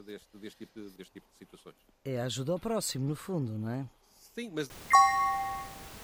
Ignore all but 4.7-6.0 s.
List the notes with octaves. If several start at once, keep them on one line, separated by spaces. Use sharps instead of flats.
G5 C#6 A#6 C7